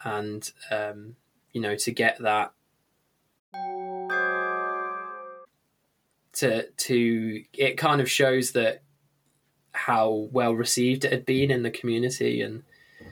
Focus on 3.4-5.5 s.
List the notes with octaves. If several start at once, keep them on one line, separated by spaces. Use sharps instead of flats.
F#3 G5
G#3 C5 D6 D#6 G6 G#6 C7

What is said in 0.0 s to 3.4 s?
and um, you know to get that